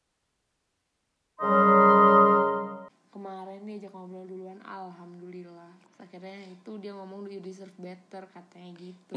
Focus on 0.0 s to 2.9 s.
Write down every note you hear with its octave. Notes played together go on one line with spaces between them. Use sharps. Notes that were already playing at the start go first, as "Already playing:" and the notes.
C#3 F#3 G3 A#4 D#5 C6